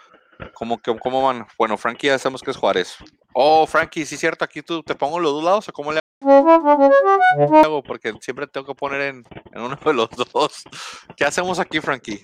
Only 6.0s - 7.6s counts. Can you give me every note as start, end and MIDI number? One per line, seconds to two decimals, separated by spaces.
6.24 6.38 61
6.43 6.55 64
6.63 6.73 62
6.76 6.86 61
6.89 6.98 73
7.03 7.15 67
7.20 7.30 78
7.33 7.43 50
7.50 7.61 63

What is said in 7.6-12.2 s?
hago, porque siempre tengo que poner en, en uno de los dos. ¿Qué hacemos aquí, Frankie?